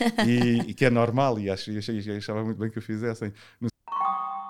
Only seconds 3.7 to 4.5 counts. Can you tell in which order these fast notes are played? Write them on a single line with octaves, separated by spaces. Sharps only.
A#5 C#6 C6 G5 D#6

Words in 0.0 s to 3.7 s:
e, e que é normal, e acho, achei, achava muito bem que o fizessem, no